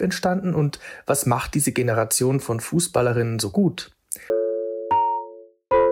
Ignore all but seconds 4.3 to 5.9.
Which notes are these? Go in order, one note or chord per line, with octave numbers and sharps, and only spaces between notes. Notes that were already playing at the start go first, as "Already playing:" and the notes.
Already playing: F4 A4 C#5
A#5
F4 A4 C5 B5